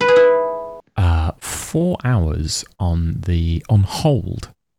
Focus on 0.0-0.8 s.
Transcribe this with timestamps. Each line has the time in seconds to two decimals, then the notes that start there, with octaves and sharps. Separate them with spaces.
0.01 B4
0.08 G#4
0.16 E4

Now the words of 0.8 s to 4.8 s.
Uh, four hours on the on hold,